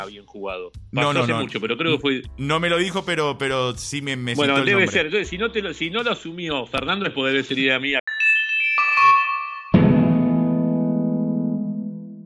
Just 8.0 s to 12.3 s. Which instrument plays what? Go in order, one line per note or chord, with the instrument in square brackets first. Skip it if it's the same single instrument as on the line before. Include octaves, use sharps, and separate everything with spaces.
[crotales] A6
E7
G7
E7
D7
D6
C#6
[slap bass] E3 G#3 A3 B3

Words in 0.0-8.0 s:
bien jugado. No, Pasó no, hace no. mucho, pero creo que fue. No me lo dijo, pero, pero sí me, me Bueno, citó debe ser. Entonces, si no, te lo, si no lo asumió Fernando, es porque debe ser idea mía.